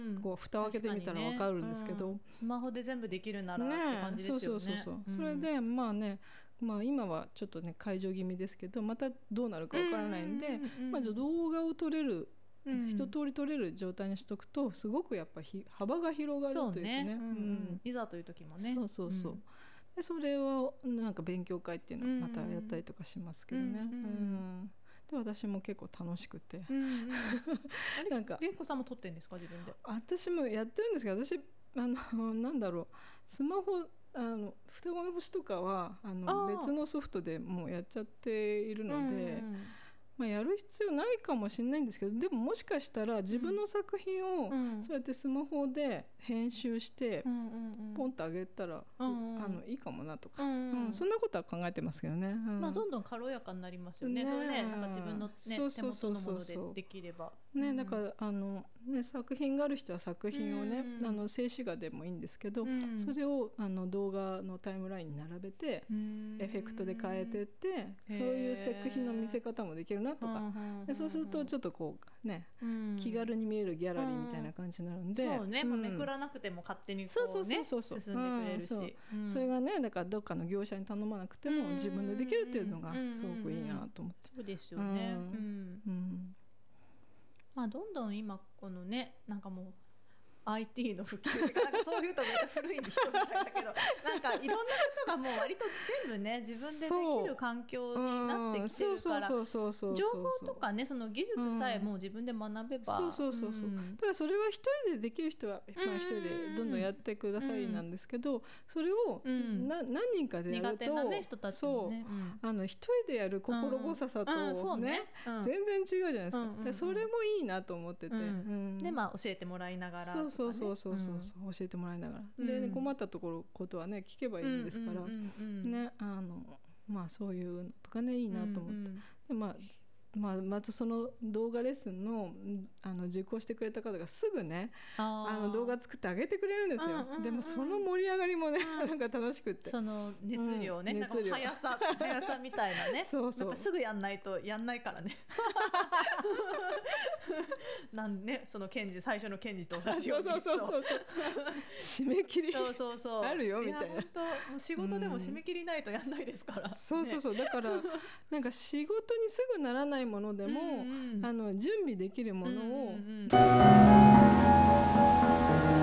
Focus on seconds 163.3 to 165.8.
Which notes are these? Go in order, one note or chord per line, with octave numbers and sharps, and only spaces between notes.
B2 F#5
C#2 F#5
C#2 G#5
E2 A#5
E2 G#5
E2
E2 G#5
E2
D#3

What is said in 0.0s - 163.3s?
んこう蓋を開けてみたら分かるんですけど、ねうん。スマホで全部できるならって感じですよね。そうそうそうそう、うん。それでまあねまあ今はちょっとね解除気味ですけどまたどうなるかわからないんで、まあ、動画を撮れる、うん。一通り撮れる状態にしとくとすごくやっぱひ幅が広がるというかね。ね、うんうん。いざという時もね。そうそうそう、でそれをなんか勉強会っていうのをまたやったりとかしますけどね、うんうんうんで私も結構楽しくて、うんうんうん。なんかげんこさんも撮ってんですか自分で？私もやってるんですけど私あの なんだろう。スマホあの双子の星とかはあの別のソフトでもうやっちゃっているので、うんうんまあ、やる必要ないかもしれないんですけどでももしかしたら自分の作品をうん。そうやってスマホで編集してポンと上げたら、あのいいかもなとか、うんそんなことは考えてますけどね。うん。まあどんどん軽やかになりますよね。ね。それねなんか自分のね手元のものでできれば。ね、うん。だからあの、ね、作品がある人は作品をね、うん。あの静止画でもいいんですけど、うん。それをあの動画のタイムラインに並べて、うん。エフェクトで変えてって、そういう作品の見せ方もできるなとか、でそうするとちょっとこうね、と気軽に見えるギャラリーみたいな感じになるん。で、そうね、まあん。めくらなくても勝手にそうそうこうねそうそう。進んでくれるし、うん。それがねだからどっかの業者に頼まなくてもうん自分でできるっていうのがうん。すごくいいなと思って。そうですよね、うんまあどんどん今このねなんかもう IT の普及。なんかそういうとめっちゃ古い人みたいだけどなんかいろんなことがもう割と全部ね自分でできる環境になってきてるから情報とかねその技術さえもう自分で学べば、そうそうそうそう。ん。だからそれは一人でできる人は、まあ、一人でどんどんやってくださいなんですけど、それをうん。な何人かでやると、苦手なね人たちもね。そう。あの一人でやる心細さとうん。うん。そうね,、全然違うじゃないですか,、うんうんうん。それもいいなと思ってて、うん。うん。でまあ教えてもらいながらそうそうそうそう。そう教えてもらいながら、でうん。困ったところことはね聞けばいいんですから、ねあのまあそういうのとかねいいなと思って、でまあまあ、またその動画レッスンのんあの受講してくれた方がすぐねあの動画作ってあげてくれるんですよ、うんうんうんでもその盛り上がりもね、うん。なんか楽しくって。その熱量ね、うんなんか熱量速さ速さみたいなね。そうそう。すぐやんないとやんないからねなんねそのケンジ最初のケンジと同じよううそうそうそうそう。締め切り。そうそうそう。あるよみたいな。や本当もう仕事でも締め切りないとやんないですから、そうそううそう。だからなんか仕事にすぐならないものでも、あの準備できるものを、うんうんうん。